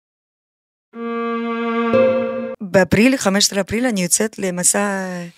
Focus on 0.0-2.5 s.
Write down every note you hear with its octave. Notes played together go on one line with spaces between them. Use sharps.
A#3
C5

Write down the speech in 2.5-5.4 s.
באפריל, 15 אפריל, אני יוצאת למסע,